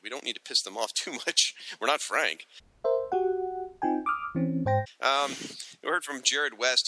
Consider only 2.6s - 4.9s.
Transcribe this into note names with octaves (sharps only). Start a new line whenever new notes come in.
A#4 C5 E5
F#4 G4 F#5
C4 D#4 F4 G5 G#5
D6 D#6 F6
E3 C4 C#4
G#2 C5 G5 A#6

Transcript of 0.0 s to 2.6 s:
We don't need to piss them off too much. We're not Frank.